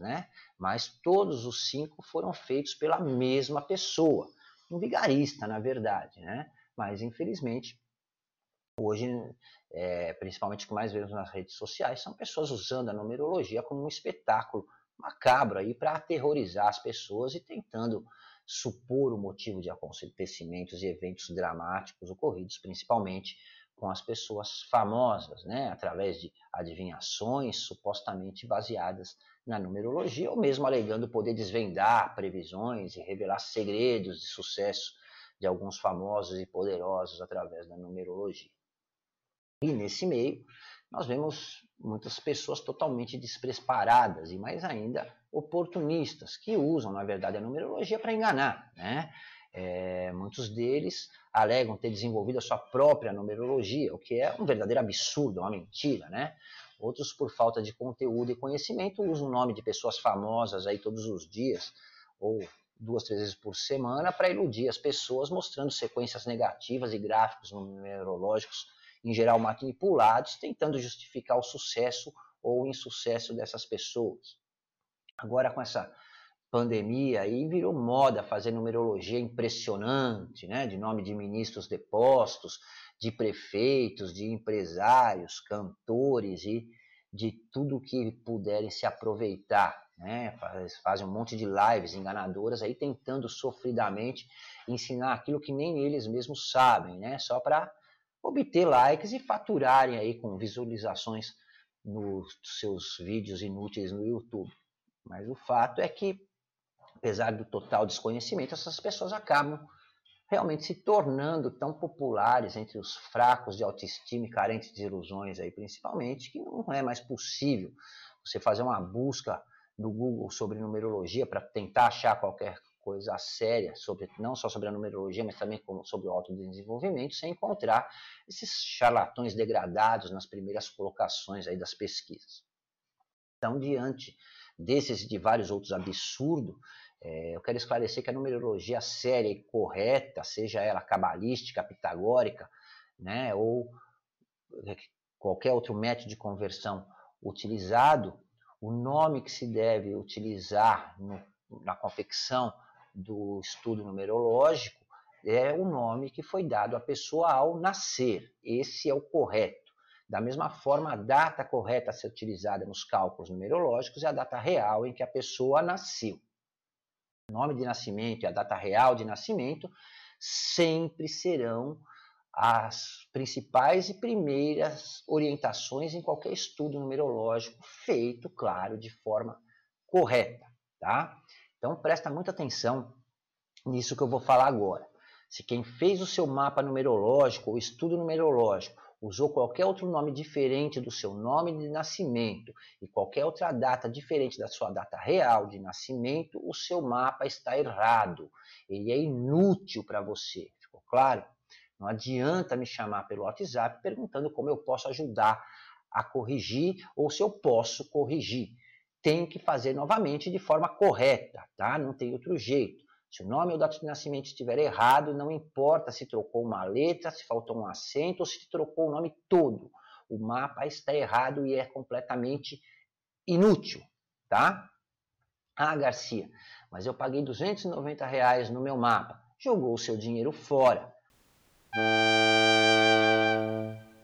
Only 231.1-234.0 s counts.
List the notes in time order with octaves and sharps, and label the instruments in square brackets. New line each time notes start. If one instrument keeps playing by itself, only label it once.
[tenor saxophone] A2 [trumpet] G5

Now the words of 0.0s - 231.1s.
né? Mas todos os cinco foram feitos pela mesma pessoa, um vigarista, na verdade, né? Mas infelizmente hoje, é, principalmente o que mais vemos nas redes sociais, são pessoas usando a numerologia como um espetáculo macabro aí para aterrorizar as pessoas e tentando supor o motivo de acontecimentos e eventos dramáticos ocorridos principalmente com as pessoas famosas, né, através de adivinhações supostamente baseadas na numerologia, ou mesmo alegando poder desvendar previsões e revelar segredos de sucesso de alguns famosos e poderosos através da numerologia. E nesse meio, nós vemos muitas pessoas totalmente despreparadas e mais ainda oportunistas, que usam, na verdade, a numerologia para enganar, né? É, muitos deles alegam ter desenvolvido a sua própria numerologia, o que é um verdadeiro absurdo, uma mentira, né? Outros, por falta de conteúdo e conhecimento, usam o nome de pessoas famosas aí todos os dias, ou duas, três vezes por semana, para iludir as pessoas, mostrando sequências negativas e gráficos numerológicos, em geral manipulados, tentando justificar o sucesso ou o insucesso dessas pessoas. Agora, com essa pandemia aí virou moda fazer numerologia impressionante, né? De nome de ministros depostos, de prefeitos, de empresários, cantores e de tudo que puderem se aproveitar, né? Fazem um monte de lives enganadoras aí tentando sofridamente ensinar aquilo que nem eles mesmos sabem, né? Só para obter likes e faturarem aí com visualizações nos seus vídeos inúteis no YouTube. Mas o fato é que, apesar do total desconhecimento, essas pessoas acabam realmente se tornando tão populares entre os fracos de autoestima e carentes de ilusões aí principalmente, que não é mais possível você fazer uma busca no Google sobre numerologia para tentar achar qualquer coisa séria, sobre, não só sobre a numerologia, mas também sobre o autodesenvolvimento, sem encontrar esses charlatões degradados nas primeiras colocações aí das pesquisas. Então, diante desses e de vários outros absurdos, é, eu quero esclarecer que a numerologia séria e correta, seja ela cabalística, pitagórica, né, ou qualquer outro método de conversão utilizado, o nome que se deve utilizar no, na confecção do estudo numerológico é o nome que foi dado à pessoa ao nascer. Esse é o correto. Da mesma forma, a data correta a ser utilizada nos cálculos numerológicos é a data real em que a pessoa nasceu. Nome de nascimento e a data real de nascimento sempre serão as principais e primeiras orientações em qualquer estudo numerológico feito, claro, de forma correta, tá? Então presta muita atenção nisso que eu vou falar agora. Se quem fez o seu mapa numerológico ou estudo numerológico usou qualquer outro nome diferente do seu nome de nascimento e qualquer outra data diferente da sua data real de nascimento, o seu mapa está errado. Ele é inútil para você. Ficou claro? Não adianta me chamar pelo WhatsApp perguntando como eu posso ajudar a corrigir ou se eu posso corrigir tem que fazer novamente de forma correta, tá? Não tem outro jeito. Se o nome ou data de nascimento estiver errado, não importa se trocou uma letra, se faltou um acento ou se trocou o nome todo. O mapa está errado e é completamente inútil, tá? Ah, Garcia, mas eu paguei 290 reais no meu mapa. Jogou o seu dinheiro fora.